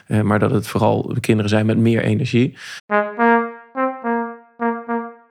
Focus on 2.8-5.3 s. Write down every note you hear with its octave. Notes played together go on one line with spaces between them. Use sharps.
G#3
A#3
C4
A#3
A#3
A#3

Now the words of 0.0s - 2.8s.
maar dat het vooral kinderen zijn met meer energie.